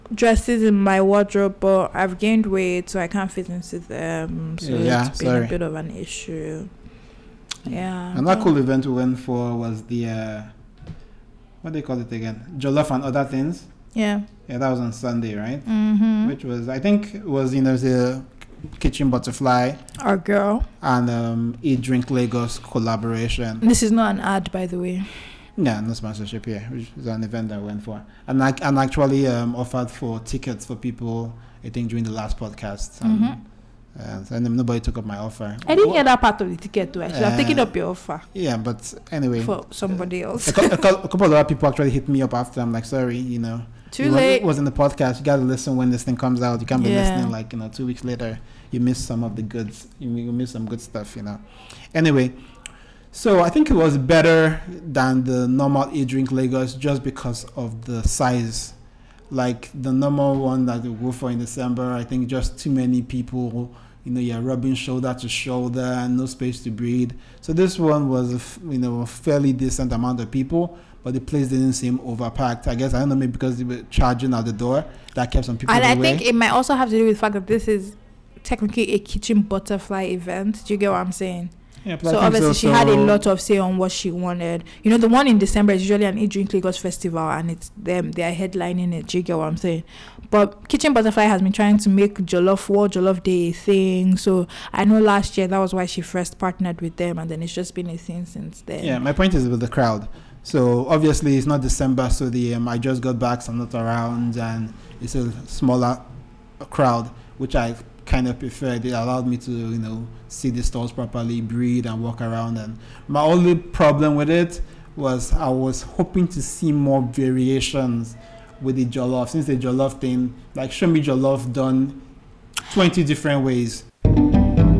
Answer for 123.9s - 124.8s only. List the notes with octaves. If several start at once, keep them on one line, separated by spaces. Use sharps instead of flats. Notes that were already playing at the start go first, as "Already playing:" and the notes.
G1 F#2 A2 D#3
B3 D4
D1 D#2 G3 B3
G#1 G2 E3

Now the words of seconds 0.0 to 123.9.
dresses in my wardrobe, but I've gained weight, so I can't fit into them. So Yeah, it's been sorry. a bit of an issue. Yeah. Another cool event we went for was the uh, what do they call it again? Jollof and other things. Yeah. Yeah, that was on Sunday, right? Mm-hmm. Which was I think was you know the Kitchen Butterfly Our girl. and um, Eat Drink Lagos collaboration. This is not an ad, by the way. Yeah, no sponsorship here, which is an event I went for, and I and actually um, offered for tickets for people. I think during the last podcast, and, Mhm. uh, and nobody took up my offer. I didn't hear that part of the ticket too. I should have Uh, taken up your offer Yeah, but anyway, for somebody else. a, a, a couple of other people actually hit me up after. I'm like, sorry, you know, Too it was, late. Was in the podcast. You got to listen when this thing comes out. You can't be Yeah. listening like you know two weeks later. You miss some of the goods. You, you miss some good stuff. You know. Anyway, so I think it was better than the normal e drink Lagos just because of the size. Like the normal one that we go for in December, I think just too many people. You know, you're rubbing shoulder to shoulder and no space to breathe. So this one was, you know, a fairly decent amount of people, but the place didn't seem overpacked. I guess I don't know maybe because they were charging at the door that kept some people and I think it might also have to do with the fact that this is technically a kitchen butterfly event. Do you get what I'm saying? yeah, So obviously she had a lot of say on what she wanted. You know, the one in December is usually an Eat Drink Lagos festival, and it's them they are headlining it. Do you get what I'm saying? But Kitchen Butterfly has been trying to make Jollof War Jollof Day a thing. So I know last year that was why she first partnered with them, and then it's just been a thing since then. Yeah, my point is with the crowd. So obviously it's not December, so the um, I just got back, so I'm not around, and it's a smaller crowd, which I kind of preferred. It allowed me to, you know, see the stores properly, breathe, and walk around. And my only problem with it was I was hoping to see more variations with the jollof. Since the jollof thing, like show me jollof done twenty different ways.